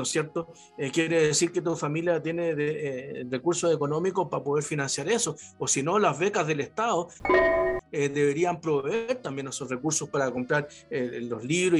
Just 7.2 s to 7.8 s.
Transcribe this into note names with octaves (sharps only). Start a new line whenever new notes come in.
F#4 E5 G5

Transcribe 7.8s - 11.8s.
eh, deberían proveer también esos recursos para comprar los libros